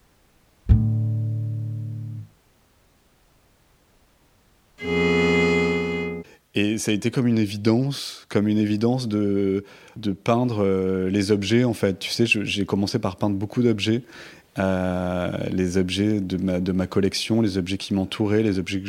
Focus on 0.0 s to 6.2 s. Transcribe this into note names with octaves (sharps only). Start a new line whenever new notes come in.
A2 D3
F2 B3 G#4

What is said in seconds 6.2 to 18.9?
Et ça a été comme une évidence, comme une évidence de, de peindre euh, les objets, en fait. Tu sais, j'ai commencé par peindre beaucoup d'objets. Euh, les objets de ma, de ma collection, les objets qui m'entouraient, les objets que